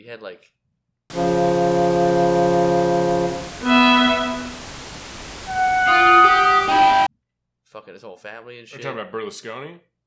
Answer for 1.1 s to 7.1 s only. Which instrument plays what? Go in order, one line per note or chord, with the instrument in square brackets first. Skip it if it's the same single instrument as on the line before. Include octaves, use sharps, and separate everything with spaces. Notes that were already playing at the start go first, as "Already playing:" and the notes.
[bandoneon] C#3 F3
[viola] B3 E5
[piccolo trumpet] F#5
[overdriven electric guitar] F4 [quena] D#6
[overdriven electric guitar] G4
[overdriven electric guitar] D#4 B5 [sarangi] G5